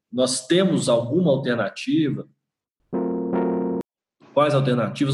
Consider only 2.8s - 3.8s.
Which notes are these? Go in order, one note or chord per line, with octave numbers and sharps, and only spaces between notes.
F#3 A3 C4 F4 A#4
F#3 A3 C4 F4 A#4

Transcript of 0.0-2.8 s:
Nós temos alguma alternativa?